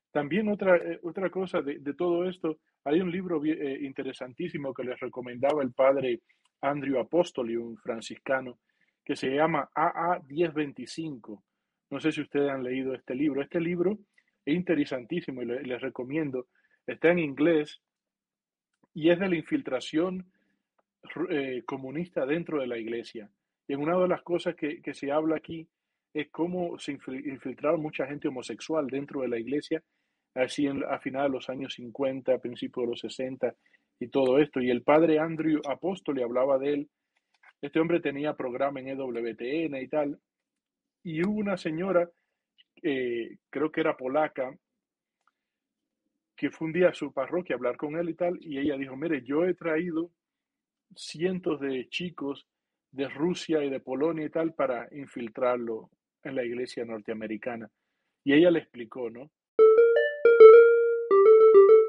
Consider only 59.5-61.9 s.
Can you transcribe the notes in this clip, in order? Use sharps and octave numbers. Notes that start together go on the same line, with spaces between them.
A4
A#4
D5
A#4
A4
A#4
G4
A4
A4
G4
A4